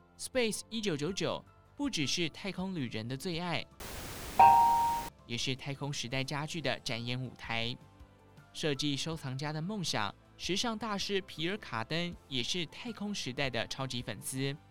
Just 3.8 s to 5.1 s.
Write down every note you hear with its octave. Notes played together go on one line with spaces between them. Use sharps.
G5 A#5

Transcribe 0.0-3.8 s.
《Space 1999》不只是太空旅人的最爱，